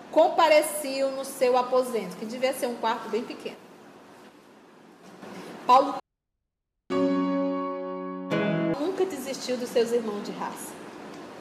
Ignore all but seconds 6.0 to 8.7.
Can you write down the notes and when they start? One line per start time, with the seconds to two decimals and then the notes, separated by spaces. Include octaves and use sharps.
6.90 F#3 C#4 C#5
8.32 E3 G#3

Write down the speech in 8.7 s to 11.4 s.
nunca desistiu dos seus irmãos de raça.